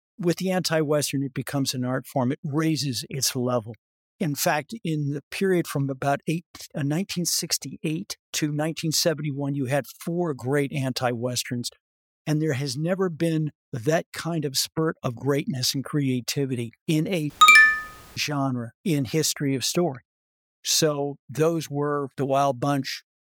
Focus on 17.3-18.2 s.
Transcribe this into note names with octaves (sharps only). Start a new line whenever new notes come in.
D#6
D7
A6